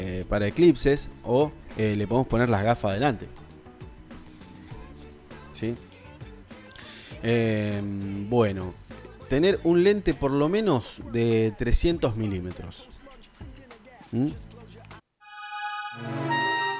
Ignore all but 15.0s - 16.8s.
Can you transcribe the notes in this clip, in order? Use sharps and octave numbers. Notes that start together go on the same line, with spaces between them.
G#5 D#6 F#6
A#2 C#3 E4
G4 A#5 E6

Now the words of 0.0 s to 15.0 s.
para eclipses o le podemos poner las gafas adelante. ¿Sí? bueno, tener un lente por lo menos de 300 milímetros. ¿Mm?